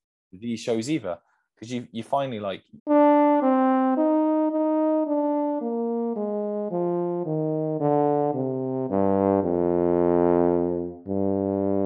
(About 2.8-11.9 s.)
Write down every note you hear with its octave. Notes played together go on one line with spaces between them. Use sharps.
D4
C4
D#4
D#4
D4
A#3
G#3
F3
D#3
D3
C3
G2
F2
G2